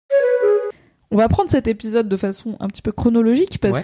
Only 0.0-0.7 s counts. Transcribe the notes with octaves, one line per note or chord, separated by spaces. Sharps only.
C#5
B4
G#4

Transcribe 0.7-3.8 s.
On va prendre cet épisode de façon un petit peu chronologique parce Ouais.